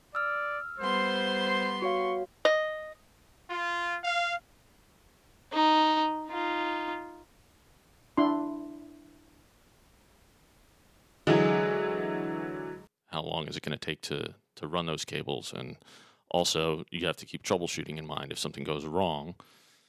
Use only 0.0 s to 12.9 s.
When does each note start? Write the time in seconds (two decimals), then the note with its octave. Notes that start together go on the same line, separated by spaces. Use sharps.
0.15 D5 E6 F6
0.80 G3 B3 C5 C6
1.82 F#4 C#5 F5 C#6
2.45 D#5
3.49 F4
4.04 F5
5.53 D#4
6.29 D#4 F4
8.17 D4 E4 C6
11.27 D3 E3 F#3 G#3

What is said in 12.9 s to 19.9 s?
How long is it going to take to to run those cables? And also, you have to keep troubleshooting in mind. If something goes wrong,